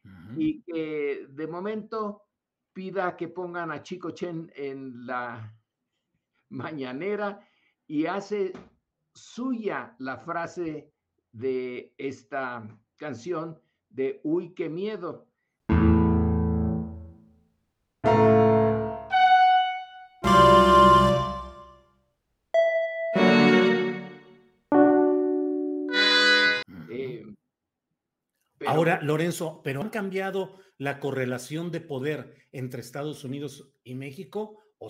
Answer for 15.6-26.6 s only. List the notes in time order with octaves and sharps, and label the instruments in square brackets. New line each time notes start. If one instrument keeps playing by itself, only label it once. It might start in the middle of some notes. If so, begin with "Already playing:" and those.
[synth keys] E2 A2
[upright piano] C#2 A2 A3 F5 A#5
[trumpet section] F#5
[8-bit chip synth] C2 D5 [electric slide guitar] F#3 G3 [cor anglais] F4 [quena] C6
[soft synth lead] E5
[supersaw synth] D3 F#3 [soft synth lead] G3 [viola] A#3 F#4
[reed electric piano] D4 F#4
[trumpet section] G#3 B4